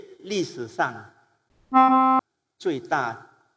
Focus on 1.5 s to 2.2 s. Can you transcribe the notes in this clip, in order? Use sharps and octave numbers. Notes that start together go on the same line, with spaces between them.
C4
C4